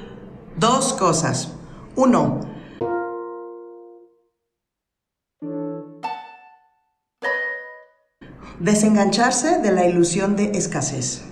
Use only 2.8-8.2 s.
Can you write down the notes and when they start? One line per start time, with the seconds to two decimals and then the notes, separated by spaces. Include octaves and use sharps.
2.81 F4 A#4
5.42 E3 D4 A4 C#5
6.03 F#5 A5
7.22 B4 C#5 D#5 B5